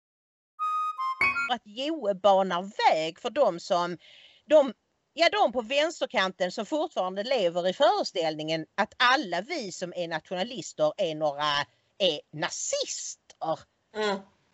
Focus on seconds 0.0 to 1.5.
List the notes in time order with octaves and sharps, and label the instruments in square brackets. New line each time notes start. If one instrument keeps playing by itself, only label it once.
[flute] D#6
C6
[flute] C#6 [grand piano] C#7 D#7
[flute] F6